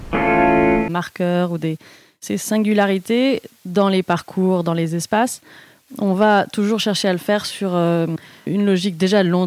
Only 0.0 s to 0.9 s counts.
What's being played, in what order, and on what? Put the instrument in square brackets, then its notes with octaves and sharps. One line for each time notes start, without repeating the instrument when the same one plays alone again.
[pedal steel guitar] E3 A3 C#4 F4 A4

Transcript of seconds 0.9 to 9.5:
marqueurs ou des ces singularités dans les parcours, dans les espaces, on va toujours chercher à le faire sur euh, une logique déjà long